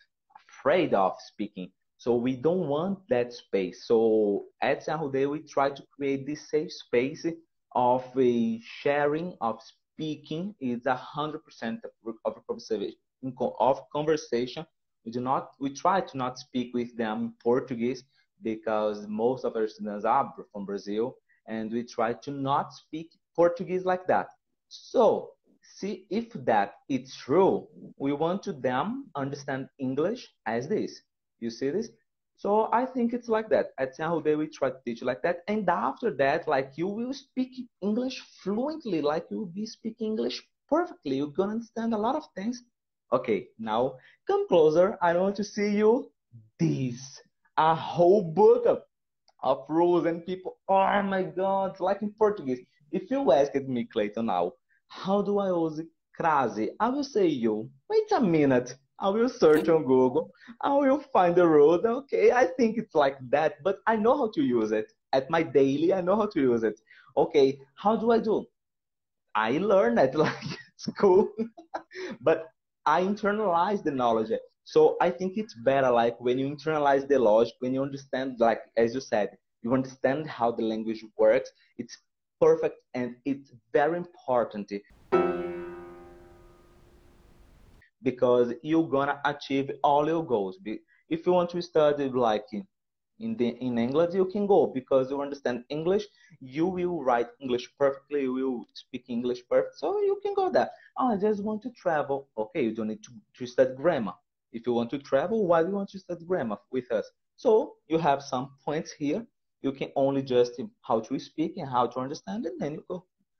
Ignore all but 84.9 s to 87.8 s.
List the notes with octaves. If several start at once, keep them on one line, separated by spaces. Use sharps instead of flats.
F2 F#3 C4 F#4 G4 E5